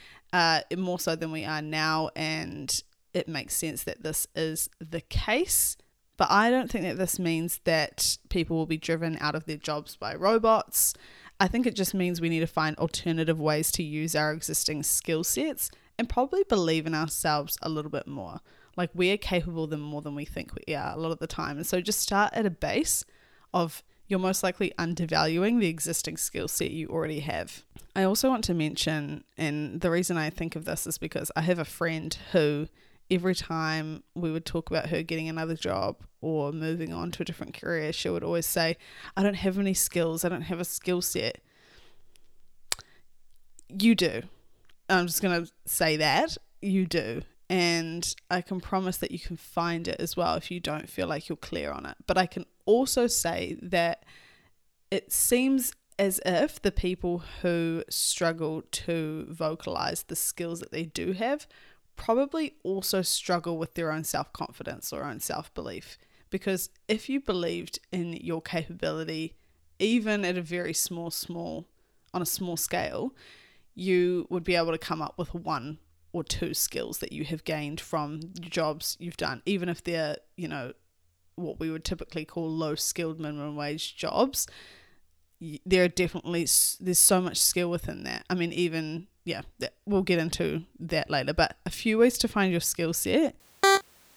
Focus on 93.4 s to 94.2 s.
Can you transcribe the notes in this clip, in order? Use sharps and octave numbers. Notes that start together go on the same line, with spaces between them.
G4